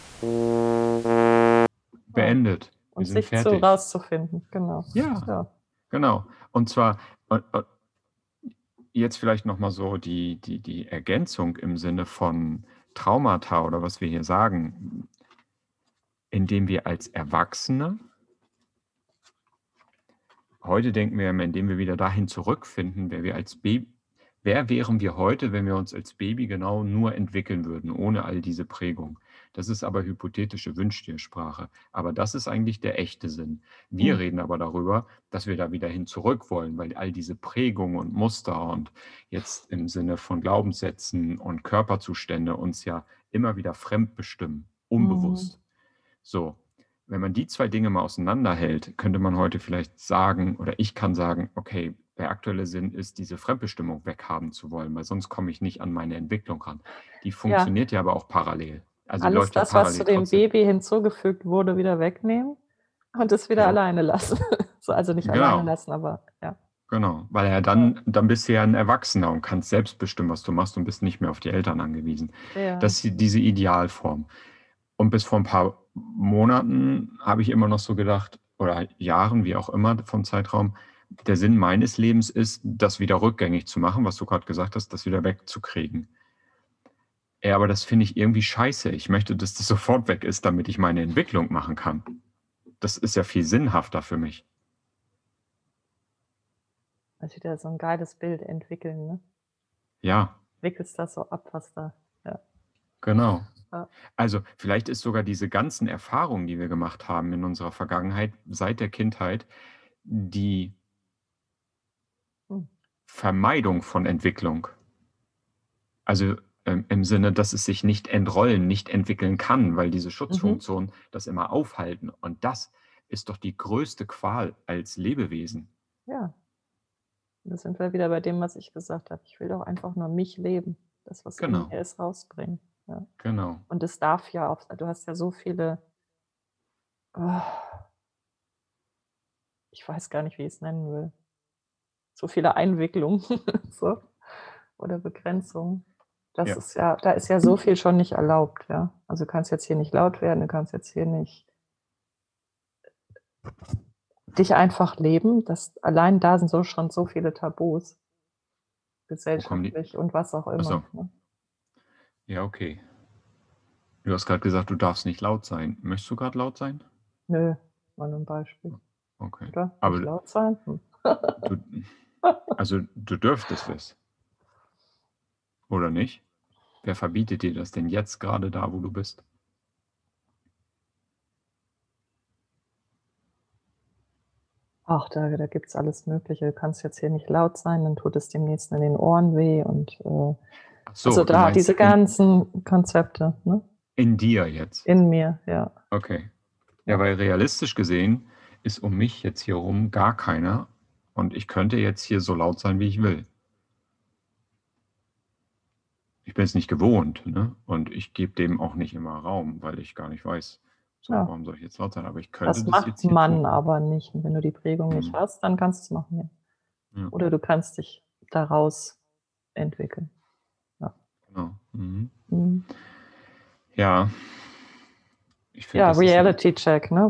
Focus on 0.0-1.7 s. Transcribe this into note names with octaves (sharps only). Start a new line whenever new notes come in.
A#2
A#2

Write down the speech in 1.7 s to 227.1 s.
Beendet. Und sich fertig. rauszufinden, genau. Ja, ja. genau. Und zwar, jetzt vielleicht nochmal so die, die, die Ergänzung im Sinne von Traumata oder was wir hier sagen, indem wir als Erwachsene heute denken wir, indem wir wieder dahin zurückfinden, wer wir als Baby, wer wären wir heute, wenn wir uns als Baby genau nur entwickeln würden, ohne all diese Prägung. Das ist aber hypothetische Wünschtiersprache. Aber das ist eigentlich der echte Sinn. Wir mhm. reden aber darüber, dass wir da wieder hin zurück wollen, weil all diese Prägungen und Muster und jetzt im Sinne von Glaubenssätzen und Körperzustände uns ja immer wieder fremd bestimmen, unbewusst. Mhm. So, wenn man die zwei Dinge mal auseinanderhält, könnte man heute vielleicht sagen, oder ich kann sagen, okay, der aktuelle Sinn ist, diese Fremdbestimmung weghaben zu wollen, weil sonst komme ich nicht an meine Entwicklung ran. Die funktioniert ja, ja aber auch parallel. Also Alles das, ja was zu dem trotzdem. Baby hinzugefügt wurde, wieder wegnehmen und es wieder ja. alleine lassen. so, also nicht genau. alleine lassen, aber ja. Genau, weil er dann, dann bist du ja ein Erwachsener und kannst selbst bestimmen, was du machst und bist nicht mehr auf die Eltern angewiesen. Ja. Das ist diese Idealform. Und bis vor ein paar Monaten habe ich immer noch so gedacht, oder Jahren, wie auch immer vom Zeitraum, der Sinn meines Lebens ist, das wieder rückgängig zu machen, was du gerade gesagt hast, das wieder wegzukriegen. Ja, aber das finde ich irgendwie scheiße. Ich möchte, dass das sofort weg ist, damit ich meine Entwicklung machen kann. Das ist ja viel sinnhafter für mich. Also wieder so ein geiles Bild entwickeln, ne? Ja. Wickelst das so ab, was da, ja. Genau. Also vielleicht ist sogar diese ganzen Erfahrungen, die wir gemacht haben in unserer Vergangenheit, seit der Kindheit, die hm. Vermeidung von Entwicklung. Also ähm, im Sinne, dass es sich nicht entrollen, nicht entwickeln kann, weil diese Schutzfunktionen mhm. das immer aufhalten. Und das ist doch die größte Qual als Lebewesen. Ja. Da sind wir wieder bei dem, was ich gesagt habe. Ich will doch einfach nur mich leben. Das, was genau. in mir ist, rausbringen. Ja. Genau. Und es darf ja auch, du hast ja so viele, oh, ich weiß gar nicht, wie ich es nennen will, so viele Einwicklungen so, oder Begrenzungen. Das ja. ist ja, da ist ja so viel schon nicht erlaubt, ja. Also du kannst jetzt hier nicht laut werden, du kannst jetzt hier nicht dich einfach leben. Das, allein da sind so schon so viele Tabus, gesellschaftlich und was auch immer. So. Ne? Ja, okay. Du hast gerade gesagt, du darfst nicht laut sein. Möchtest du gerade laut sein? Nö, war nur ein Beispiel. Okay. Oder? Aber nicht laut sein? Hm. du, also du dürftest es. Oder nicht? Wer verbietet dir das denn jetzt gerade da, wo du bist? Ach, da, da gibt es alles Mögliche. Du kannst jetzt hier nicht laut sein, dann tut es demnächst in den Ohren weh und äh, so, also da diese ganzen Konzepte. Ne? In dir jetzt? In mir, ja. Okay. Ja, weil realistisch gesehen ist um mich jetzt hier rum gar keiner und ich könnte jetzt hier so laut sein, wie ich will. Ich bin es nicht gewohnt, ne? Und ich gebe dem auch nicht immer Raum, weil ich gar nicht weiß, so, ja. warum soll ich jetzt laut sein? Aber ich könnte das, das macht jetzt man tun. aber nicht. Und wenn du die Prägung mhm. nicht hast, dann kannst du es machen, ja. ja. Oder du kannst dich daraus entwickeln. Genau. Mhm. Mhm. Ja. Find, ja, Reality Check, ne?